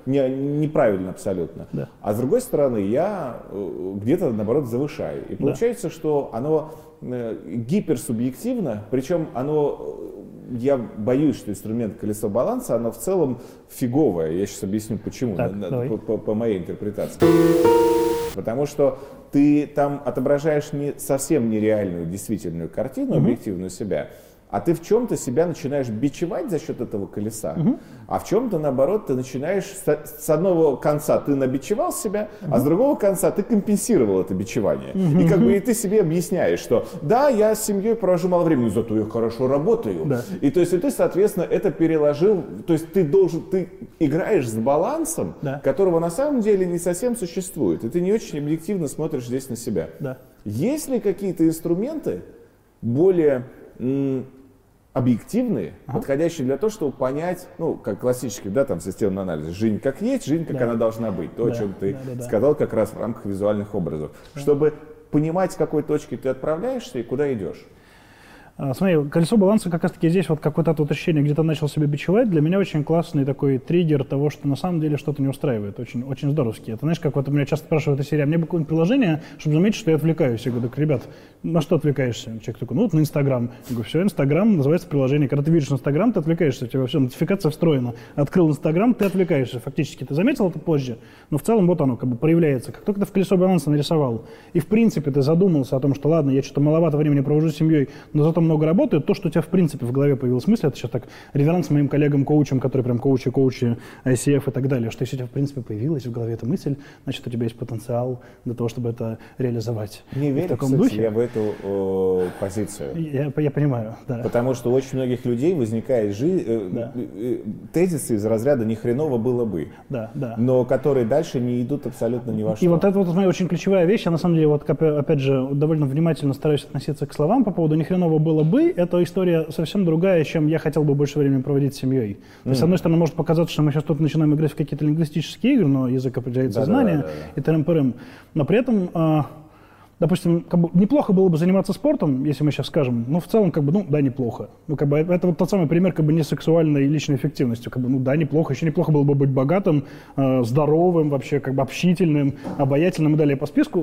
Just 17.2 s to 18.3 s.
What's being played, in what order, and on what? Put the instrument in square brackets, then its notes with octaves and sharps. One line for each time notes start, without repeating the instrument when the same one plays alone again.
[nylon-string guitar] E3 [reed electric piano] E4 F4 A4
[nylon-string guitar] A#4